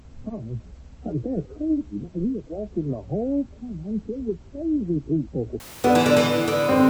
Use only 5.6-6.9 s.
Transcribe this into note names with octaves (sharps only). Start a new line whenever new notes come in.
D3 B3
E3
D3
E3
D3
C4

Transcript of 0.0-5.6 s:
Oh, but they're crazy. Now, we have walked in the whole town filled with crazy people.